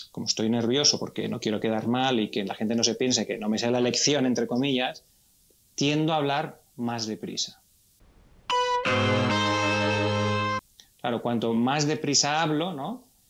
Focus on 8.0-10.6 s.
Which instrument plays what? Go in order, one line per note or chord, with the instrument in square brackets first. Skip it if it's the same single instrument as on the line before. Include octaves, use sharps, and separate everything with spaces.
[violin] B4 [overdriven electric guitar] B5
[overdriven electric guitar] C2 B2 [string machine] G#2 G#4 E6 [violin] C5
[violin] D#4 A4 [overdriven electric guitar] C5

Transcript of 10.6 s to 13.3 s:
Claro, cuanto más deprisa hablo, ¿no?